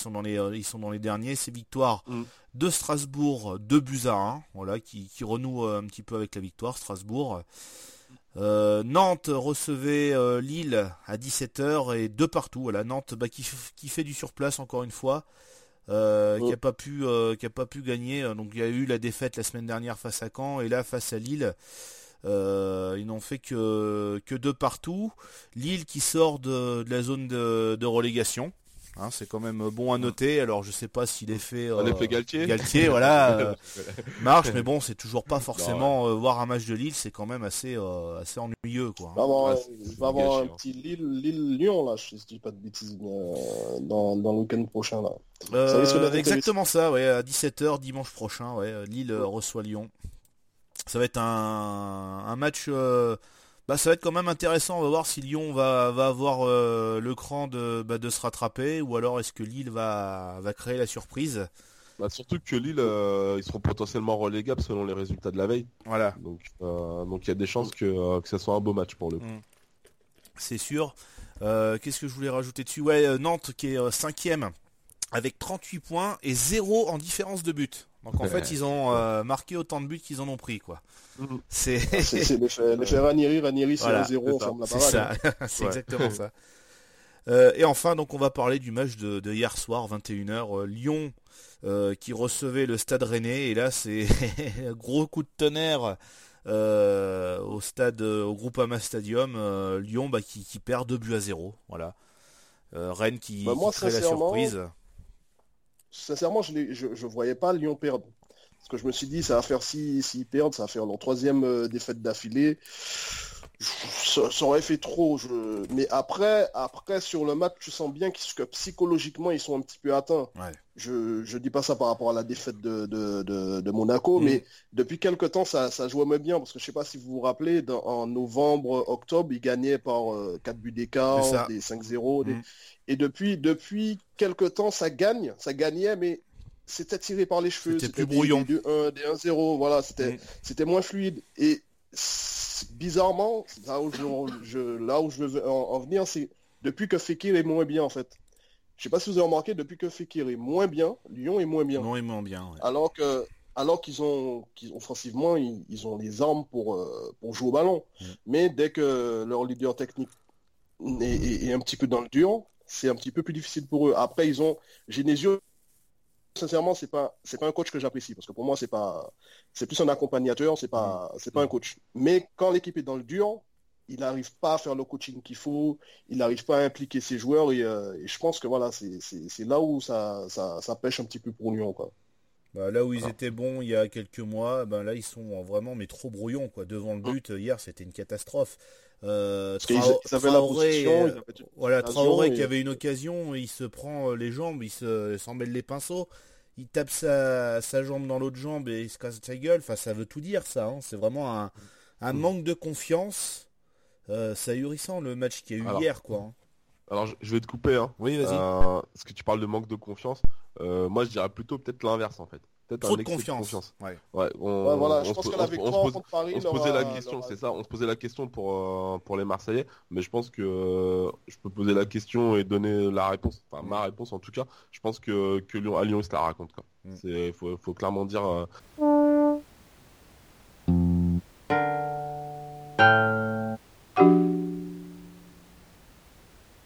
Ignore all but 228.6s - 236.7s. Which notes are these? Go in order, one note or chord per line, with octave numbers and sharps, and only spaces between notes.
D4
F2
D3 A#4
A2 A3 G5 F6
F3 D4 F#4 G4 F#5 D6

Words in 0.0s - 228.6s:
sont dans les, euh, ils sont dans les derniers. C'est victoire Mm. de Strasbourg, 2 buts à 1, voilà, qui, qui renoue euh, un petit peu avec la victoire. Strasbourg. Euh, Nantes recevait Lille à 17h et deux partout. Voilà, Nantes bah, qui, fait du surplace encore une fois. Euh, qui Ouais. a pas pu qui a pas pu gagner donc il y a eu la défaite la semaine dernière face à Caen et là face à Lille euh, ils n'ont fait que que deux partout Lille qui sort de, de la zone de, de relégation hein, c'est quand même bon à noter alors je sais pas si l'effet Un euh, Galtier. Galtier voilà euh, marche mais bon c'est toujours pas forcément euh, voir un match de Lille c'est quand même assez euh, assez ennuyeux quoi Il va y avoir, Ouais, il c'est- va avoir un hein. petit Lille, Lille-Lyon, là, je ne dis pas de bêtises, euh, dans, dans le week-end prochain, là. Euh, Ça exactement ça, ouais, à 17h dimanche prochain, ouais, Lille reçoit Lyon. Ça va être un, un match, euh, bah ça va être quand même intéressant. On va voir si Lyon va, va avoir euh, le cran de, bah, de se rattraper ou alors est-ce que Lille va, va créer la surprise. Bah, surtout que Lille, euh, ils seront potentiellement relégables selon les résultats de la veille. Voilà, Donc, donc il y a des chances que, que ça soit un beau match pour le coup. c'est sûr. Qu'est-ce que je voulais rajouter dessus? Ouais, Nantes qui est cinquième avec 38 points et 0 en différence de but. Donc en Ouais. fait, ils ont euh, marqué autant de buts qu'ils en ont pris, quoi. Mhm. C'est C'est c'est l'effet Ranieri, Ranieri, c'est Voilà, un 0 c'est on ça. ferme la C'est parade. ça, c'est Ouais. exactement ça. Euh, et enfin, donc on va parler du match de, de hier soir, 21h, euh, Lyon euh, qui recevait le Stade Rennais. Et là, c'est un gros coup de tonnerre euh, au stade, au Groupama Stadium. euh, Lyon bah, qui, qui perd 2 buts à 0. Voilà. Euh, Rennes qui, Bah, moi, qui crée la surprise. Sincèrement, je, je voyais pas Lyon perdre. Parce que je me suis dit, ça va faire si s'ils perdent, ça va faire leur troisième euh, défaite d'affilée. Ça, ça aurait fait trop. Je... Mais après, après sur le match, tu sens bien que psychologiquement, ils sont un petit peu atteints. Ouais. Je, je dis pas ça par rapport à la défaite de, de, de, de Monaco, Mhm. mais depuis quelque temps, ça, ça jouait même bien. Parce que je sais pas si vous vous rappelez, dans- en novembre, octobre, ils gagnaient par euh, 4 buts d'écart, des 5-0. des- Mhm. Et depuis, depuis quelque temps, ça gagne, ça gagnait, mais c'était tiré par les cheveux. C'était plus brouillon. Des 1, des 1-0, voilà, c'était, Mhm. c'était moins fluide. Et bizarrement, là où je, je- là où je veux en, en venir, c'est depuis que Fekir est moins bien, en fait. je sais pas si vous avez remarqué, depuis que Fekir est moins bien, Lyon est moins bien. Non, et moins bien. ouais. Alors que, alors qu'ils ont, qu'ils offensivement, ils, ils ont les armes pour euh, pour jouer au ballon. Mais dès que leur leader technique est, est- est un petit peu dans le dur, c'est un petit peu plus difficile pour eux. Après, ils ont Genesio. Sincèrement, c'est pas c'est pas un coach que j'apprécie parce que pour moi c'est pas c'est plus un accompagnateur, c'est pas c'est pas un coach. Mais quand l'équipe est dans le dur, il n'arrive pas à faire le coaching qu'il faut, il n'arrive pas à impliquer ses joueurs et, euh, et je pense que voilà c'est là où ça, ça ça pêche un petit peu pour Lyon quoi. Bah, là où ils étaient bons il y a quelques mois, ben là ils sont vraiment mais trop brouillons quoi. Devant le but hier c'était une catastrophe. Euh, ils avaient la Traoré, position, euh, ils voilà Traoré et- qui avait une occasion, il se prend euh, les jambes, il se s'en mêle les pinceaux, il tape sa, sa jambe dans l'autre jambe et il se casse sa gueule. Enfin ça veut tout dire ça. hein. C'est vraiment un, un Mm. manque de confiance. Euh, c'est ahurissant le match qu'il y a eu Alors, hier quoi. hein. Alors je, je vais te couper, hein. Oui vas-y. Euh, parce que tu parles de manque de confiance. Euh, moi, je dirais plutôt peut-être l'inverse en fait. Peut-être Trop un de excès confiance. Ouais. Ouais, on, Ouais, voilà, je on pense se- que la on se- on se victoire pose- contre Paris on se leur posait a- la question, a- c'est ça. On se posait la question pour euh, pour les Marseillais, mais je pense que euh, je peux poser la question et donner la réponse. Enfin, ma réponse en tout cas. Je pense que que Lyon à Lyon, ils se la racontent quoi. Mm. C'est faut faut clairement dire euh,